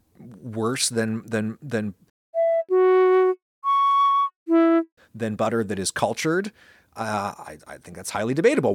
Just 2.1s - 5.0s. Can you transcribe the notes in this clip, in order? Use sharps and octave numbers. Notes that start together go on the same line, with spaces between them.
E5
F#4
C#6
E4